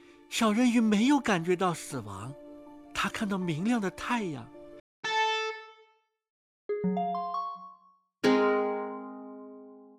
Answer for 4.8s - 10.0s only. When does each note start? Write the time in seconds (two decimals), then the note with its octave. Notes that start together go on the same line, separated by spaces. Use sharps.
5.04 A4
6.69 G#4
6.84 F#3
6.97 F5
7.15 C6
7.34 C#6
8.24 G#3 C4 G#4 A#4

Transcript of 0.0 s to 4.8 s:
小人鱼没有感觉到死亡，他看到明亮的太阳，